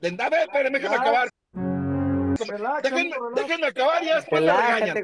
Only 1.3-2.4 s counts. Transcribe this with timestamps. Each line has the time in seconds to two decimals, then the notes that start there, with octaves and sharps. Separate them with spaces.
1.55 F#2 C#3 F#3
1.92 C4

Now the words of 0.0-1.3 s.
De entrada, espérenme, déjenme acabar.